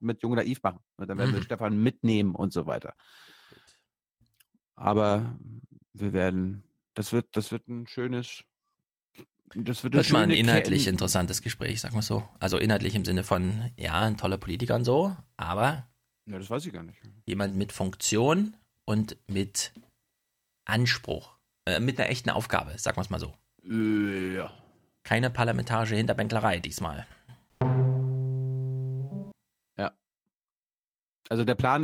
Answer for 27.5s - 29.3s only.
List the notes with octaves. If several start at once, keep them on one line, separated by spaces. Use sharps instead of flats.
C3
C#3
G3